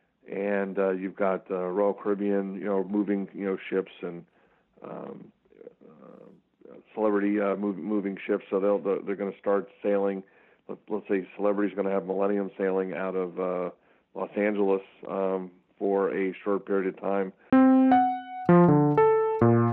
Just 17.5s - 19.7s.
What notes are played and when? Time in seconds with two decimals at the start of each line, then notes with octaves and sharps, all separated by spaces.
17.52 C4
17.91 F#5
18.49 F3
18.68 D3
18.97 A4
19.41 A#2